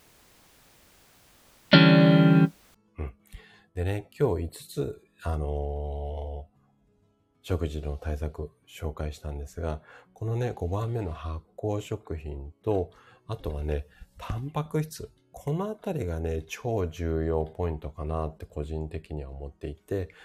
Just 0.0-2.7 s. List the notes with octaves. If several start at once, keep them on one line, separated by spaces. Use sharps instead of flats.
D3 E3 G3 C#4 D4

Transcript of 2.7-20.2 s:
うん。でね、今日5つ、あのー、食事の対策紹介したんですが、このね、5番目の発酵食品と、あとはね、タンパク質。このあたりがね、超重要ポイントかなって個人的には思っていて、